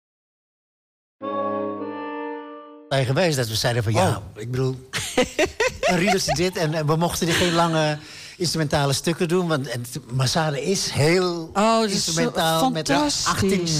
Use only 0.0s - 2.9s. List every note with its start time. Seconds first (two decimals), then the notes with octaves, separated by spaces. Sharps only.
1.22 G#2 C#4
1.79 D4 A#4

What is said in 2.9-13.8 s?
eigenwijs dat we zeiden van... ja, Oh. ik bedoel, een riedeltje dit... en we mochten geen lange instrumentale stukken doen... want het, Masada is heel Oh, dat is instrumentaal... met eh, fantastisch. 18,